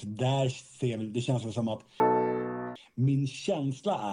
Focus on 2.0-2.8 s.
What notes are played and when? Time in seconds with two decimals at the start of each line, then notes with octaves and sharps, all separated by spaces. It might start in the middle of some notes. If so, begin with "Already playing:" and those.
Already playing: B1 B2 A4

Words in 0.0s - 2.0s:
Så där ser vi, det känns som att